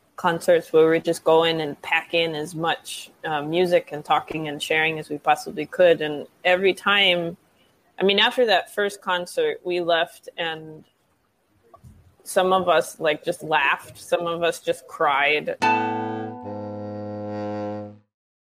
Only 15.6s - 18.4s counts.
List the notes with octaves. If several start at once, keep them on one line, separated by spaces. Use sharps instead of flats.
A2 B3 A5
G#2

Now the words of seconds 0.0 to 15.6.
concerts where we just go in and pack in as much uh, music and talking and sharing as we possibly could. And every time, I mean, after that first concert, we left and some of us like just laughed. Some of us just cried.